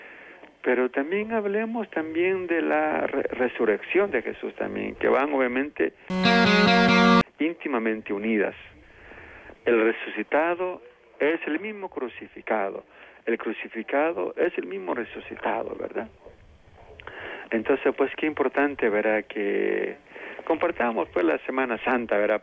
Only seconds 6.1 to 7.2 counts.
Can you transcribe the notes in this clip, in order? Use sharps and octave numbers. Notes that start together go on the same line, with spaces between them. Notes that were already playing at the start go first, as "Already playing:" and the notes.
Already playing: F#3
A#3
G#3
A#3
A#3